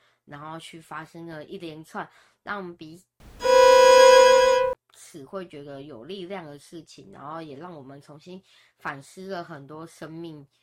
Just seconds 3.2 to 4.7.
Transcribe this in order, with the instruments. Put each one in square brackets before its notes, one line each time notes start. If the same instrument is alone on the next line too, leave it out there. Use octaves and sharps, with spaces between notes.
[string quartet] B4 C5 G#6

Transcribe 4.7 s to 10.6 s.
此会觉得有力量的事情，然后也让我们重新反思了很多生命